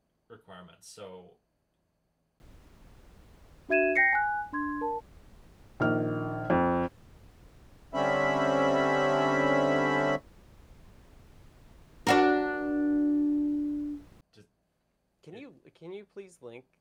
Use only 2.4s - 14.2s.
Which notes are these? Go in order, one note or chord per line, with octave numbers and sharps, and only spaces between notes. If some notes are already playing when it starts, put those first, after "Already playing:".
D4 F#4 E5 G#6 D#7 E7
G5 G6 A#6 C7 C#7
G#5 F#6
D4 C6 G#6
A#4 A5
A#1 D#3 F6
F2
D3 G3 C4 C#4 E5 B5
D4 F#4 A#4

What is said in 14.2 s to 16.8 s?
Can It- you can you please link